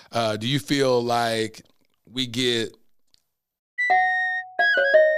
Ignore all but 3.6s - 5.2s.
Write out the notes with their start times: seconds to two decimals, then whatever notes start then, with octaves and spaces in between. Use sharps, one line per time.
3.78 B6
3.90 F#5 A#6
4.59 F5 G#6
4.74 C#5 F#6
4.84 G#6
4.94 D#5 A#6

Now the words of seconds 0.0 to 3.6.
Uh, do you feel like we get